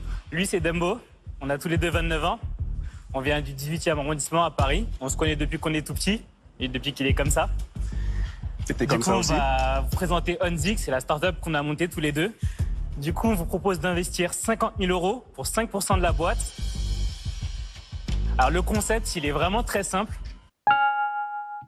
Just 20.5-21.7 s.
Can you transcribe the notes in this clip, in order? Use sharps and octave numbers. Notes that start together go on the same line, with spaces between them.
G#5 F6